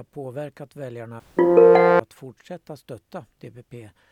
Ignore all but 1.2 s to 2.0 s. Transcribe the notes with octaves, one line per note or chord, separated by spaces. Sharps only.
F3 F4
A#4
F#5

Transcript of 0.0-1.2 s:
påverkat väljarna